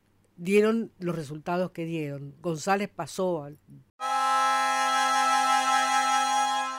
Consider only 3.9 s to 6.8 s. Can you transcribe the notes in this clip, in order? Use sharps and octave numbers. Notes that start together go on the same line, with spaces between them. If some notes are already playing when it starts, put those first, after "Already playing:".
C4 E5 G#5